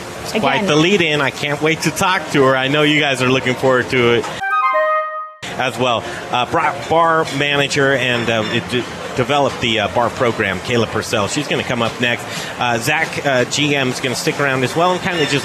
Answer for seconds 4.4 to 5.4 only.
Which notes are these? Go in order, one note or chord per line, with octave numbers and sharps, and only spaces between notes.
G5
D#6
C6
D#5